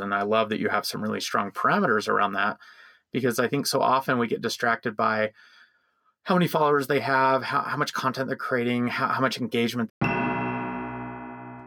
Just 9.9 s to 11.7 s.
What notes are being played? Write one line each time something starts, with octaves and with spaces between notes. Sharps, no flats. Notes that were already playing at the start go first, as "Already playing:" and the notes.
B1 E7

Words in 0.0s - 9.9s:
And I love that you have some really strong parameters around that because I think so often we get distracted by how many followers they have, how, how much content they're creating, how, how much engagement